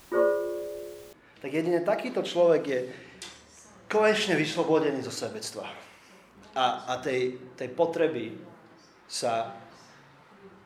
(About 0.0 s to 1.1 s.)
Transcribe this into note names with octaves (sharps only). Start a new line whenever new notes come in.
F4 G#4 C5 D5 C#6